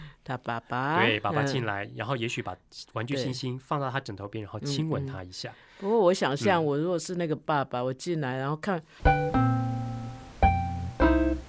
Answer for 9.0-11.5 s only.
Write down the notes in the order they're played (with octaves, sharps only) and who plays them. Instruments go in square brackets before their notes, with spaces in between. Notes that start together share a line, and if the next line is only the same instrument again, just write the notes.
[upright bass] D3 [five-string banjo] B4 G5
[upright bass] A#2 [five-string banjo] C4
[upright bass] F2 B2 [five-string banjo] G5
[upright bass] C2 [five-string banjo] D#4 E4 C5